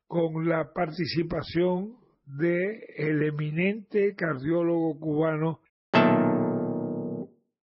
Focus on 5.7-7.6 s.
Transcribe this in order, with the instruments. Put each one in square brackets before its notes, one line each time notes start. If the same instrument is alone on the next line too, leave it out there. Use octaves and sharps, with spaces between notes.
[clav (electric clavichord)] B1 A#2 D#3 E5 A5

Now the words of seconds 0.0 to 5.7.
con la participación de eminente cardiólogo cubano